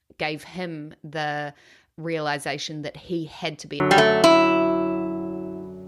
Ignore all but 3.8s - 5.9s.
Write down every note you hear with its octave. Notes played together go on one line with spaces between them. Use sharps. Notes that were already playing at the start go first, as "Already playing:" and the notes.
Already playing: F#2 D3 F#3
G3
A3
E4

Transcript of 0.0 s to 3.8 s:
gave him the realization that he had to be